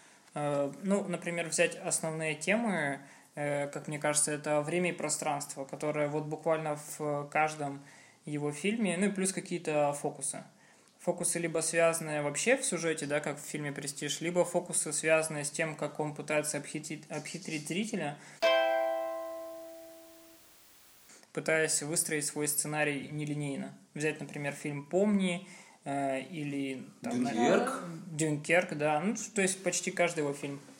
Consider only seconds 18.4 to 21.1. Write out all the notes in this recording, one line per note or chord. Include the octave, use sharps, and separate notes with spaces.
E4 C5 G5 C6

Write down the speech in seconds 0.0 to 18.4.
Э, Ну, например, взять основные темы, э, как мне кажется, это время и пространство, которое вот буквально в каждом его фильме, ну и плюс какие-то фокусы. Фокусы либо связанные вообще в сюжете, да, как в фильме «Престиж», либо фокусы, связанные с тем, как он пытается обхитрить, обхитрить зрителя,